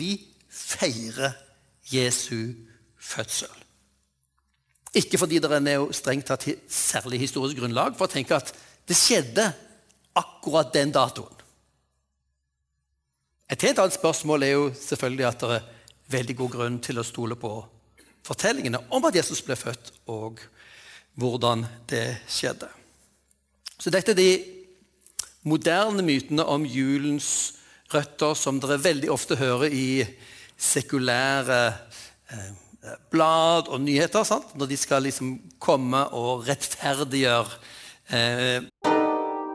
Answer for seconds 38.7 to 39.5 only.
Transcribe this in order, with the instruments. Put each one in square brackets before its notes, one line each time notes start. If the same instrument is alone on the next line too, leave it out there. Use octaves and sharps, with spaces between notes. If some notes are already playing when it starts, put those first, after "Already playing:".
[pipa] B3 D4 A4 [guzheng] D#4 B4 [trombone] G4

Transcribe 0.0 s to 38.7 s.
vi feirer Jesu fødsel. Ikke fordi det er noe strengt tatt særlig historisk grunnlag for å tenke at det skjedde akkurat den datoen. Et helt annet spørsmål er jo selvfølgelig at det er veldig god grunn til å stole på fortellingene om at Jesus ble født, og hvordan det skjedde. Så dette er de moderne mytene om julens røtter som dere veldig ofte hører i sekulære eh, blad og nyheter. Sant? Når de skal liksom komme og rettferdiggjøre eh,